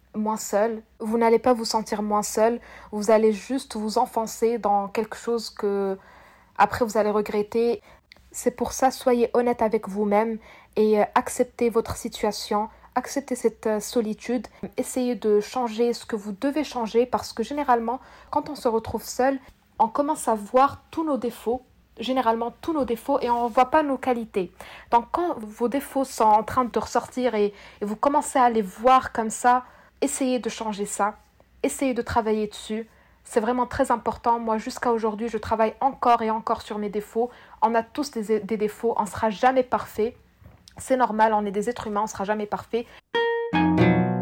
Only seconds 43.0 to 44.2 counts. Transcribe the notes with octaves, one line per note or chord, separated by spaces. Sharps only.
A#4
F2 D#4 G#5
B2 F3 F#3